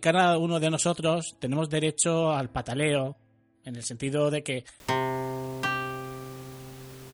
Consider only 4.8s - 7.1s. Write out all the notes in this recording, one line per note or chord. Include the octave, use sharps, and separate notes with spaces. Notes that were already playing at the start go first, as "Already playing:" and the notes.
C3
G4